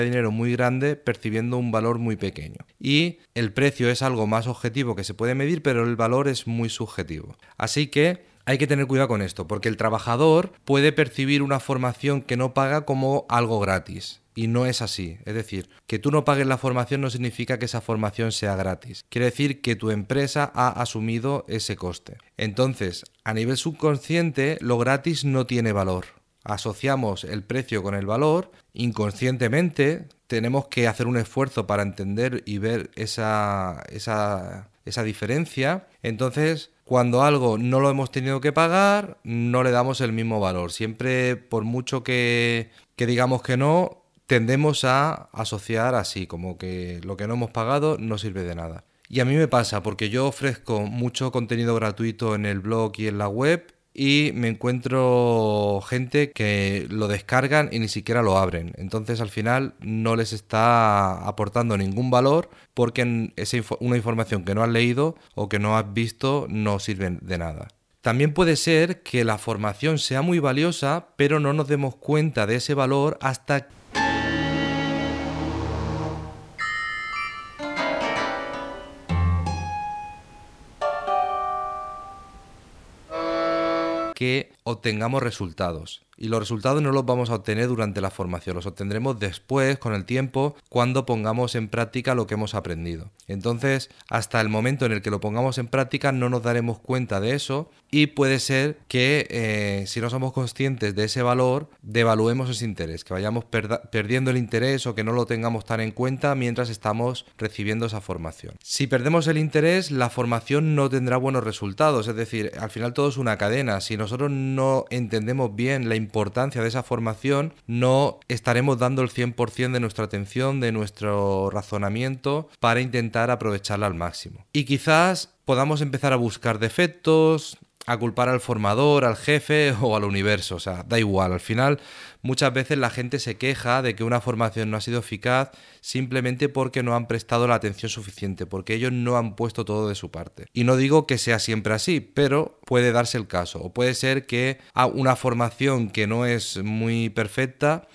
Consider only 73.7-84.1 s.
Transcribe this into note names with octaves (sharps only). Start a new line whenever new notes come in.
D#2 A2 D#3 C#4 C5 G#5 A5
D#6 E6 A6 A#6 C7
D6 D7
D4 F4
B3 C#4 D#4 E4 G4 F5
A#3 C4 A4 A#4
C#4 G4 A4 B4 D5
B3
F2
G#5
D5 F5 A5 C#6
G4 D#5 F#5
E3 C#5 E5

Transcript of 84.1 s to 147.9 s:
que obtengamos resultados. Y los resultados no los vamos a obtener durante la formación, los obtendremos después, con el tiempo, cuando pongamos en práctica lo que hemos aprendido. Entonces, hasta el momento en el que lo pongamos en práctica no nos daremos cuenta de eso y puede ser que eh, si no somos conscientes de ese valor, devaluemos ese interés, que vayamos perdiendo el interés o que no lo tengamos tan en cuenta mientras estamos recibiendo esa formación. Si perdemos el interés, la formación no tendrá buenos resultados, es decir, al final todo es una cadena. Si nosotros no entendemos bien la importancia de esa formación, no estaremos dando el 100% de nuestra atención, de nuestro razonamiento para intentar aprovecharla al máximo. Y quizás podamos empezar a buscar defectos, a culpar al formador, al jefe o al universo. O sea, da igual. Al final, muchas veces la gente se queja de que una formación no ha sido eficaz simplemente porque no han prestado la atención suficiente, porque ellos no han puesto todo de su parte. Y no digo que sea siempre así, pero puede darse el caso. O puede ser que una formación que no es muy perfecta,